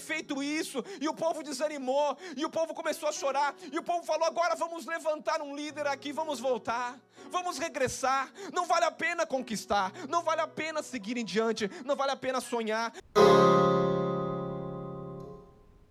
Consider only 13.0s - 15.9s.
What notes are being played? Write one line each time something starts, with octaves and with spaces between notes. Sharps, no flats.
C#3 F3 G3 G#3